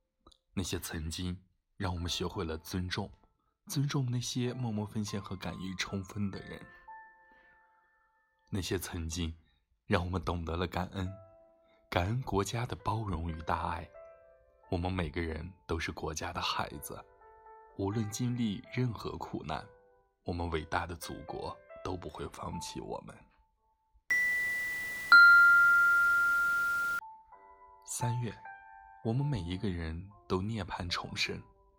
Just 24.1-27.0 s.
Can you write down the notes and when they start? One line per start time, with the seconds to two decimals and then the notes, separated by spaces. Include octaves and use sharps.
24.11 B6
25.12 F6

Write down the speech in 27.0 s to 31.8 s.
三月，我们每一个人都涅槃重生，